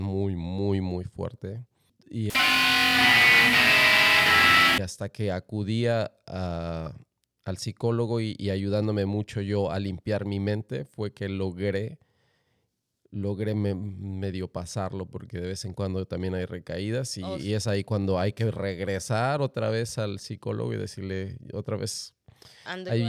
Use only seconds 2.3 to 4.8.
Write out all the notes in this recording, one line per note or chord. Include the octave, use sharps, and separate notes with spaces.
C4 F#5
A#2 B3
G#3 E4
F2 E4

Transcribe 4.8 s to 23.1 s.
hasta que acudía al psicólogo y ayudándome mucho yo a limpiar mi mente, fue que logré logré medio pasarlo porque de vez en cuando también hay recaídas oh, y, es ahí cuando hay que regresar otra vez al psicólogo y decirle otra vez ahí